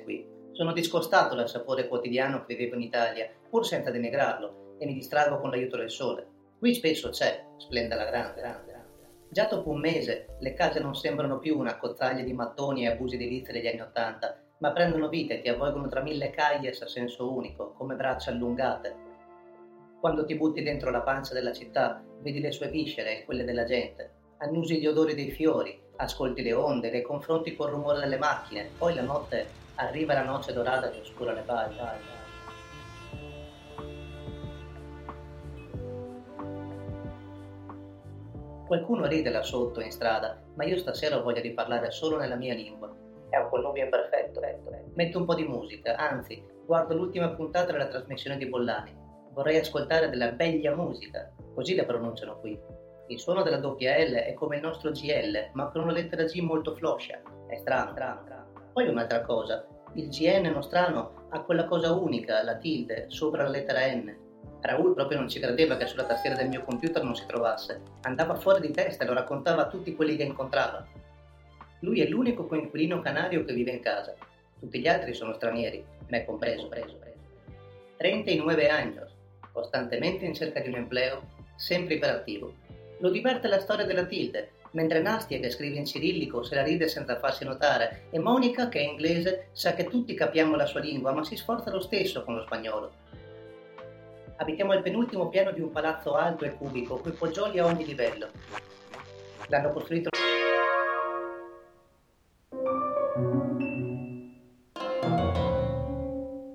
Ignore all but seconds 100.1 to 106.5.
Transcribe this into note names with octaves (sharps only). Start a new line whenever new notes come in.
F4 A#4 C#5 D#5
C4
D6
D5
C#5
B2
C#4
D4
E7
B2
C4 F4
B2 E3 A#3 F5
F2 F3 C#5 F#5
D2 A#2 C#3 C4 B4
C#4